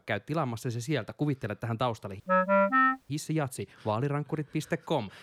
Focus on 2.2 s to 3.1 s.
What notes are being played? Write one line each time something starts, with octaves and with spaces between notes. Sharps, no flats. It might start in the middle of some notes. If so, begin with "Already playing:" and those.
F#3
G3
C4